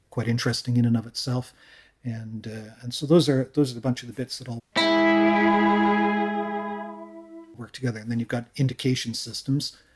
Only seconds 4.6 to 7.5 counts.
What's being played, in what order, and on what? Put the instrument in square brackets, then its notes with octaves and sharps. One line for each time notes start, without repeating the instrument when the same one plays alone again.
[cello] G#3 G#4 [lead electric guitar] E4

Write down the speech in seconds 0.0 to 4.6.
quite interesting in and of itself. And uh, and so those are those are a bunch of the bits that all